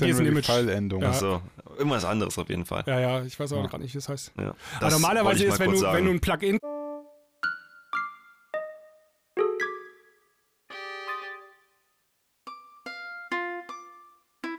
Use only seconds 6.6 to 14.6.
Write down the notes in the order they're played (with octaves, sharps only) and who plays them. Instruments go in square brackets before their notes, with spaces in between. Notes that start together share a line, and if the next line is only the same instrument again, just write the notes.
[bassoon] D4
[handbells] F6 F#6
D6 F6 C7
D#5
F#4 G#4 A4
D6 G#6 B6
[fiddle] G4 [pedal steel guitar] G#4 D5
[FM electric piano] C6 D#6 A6
[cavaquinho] D6
F5
F4
D6
E4